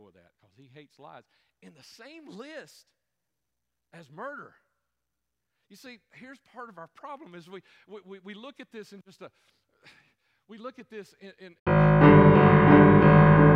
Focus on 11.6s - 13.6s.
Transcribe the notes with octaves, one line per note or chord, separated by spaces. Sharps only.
G#1
G2 D3
G#1
G2 D3
G#1
D3